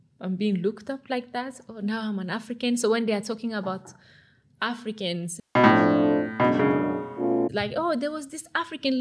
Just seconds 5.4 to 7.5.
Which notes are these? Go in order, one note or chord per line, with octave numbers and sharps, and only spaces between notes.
B2
F2 A2 F3 A3 D4
F#2 B2 D3 G#3 D4
C#3
B2 A3 C#4 F4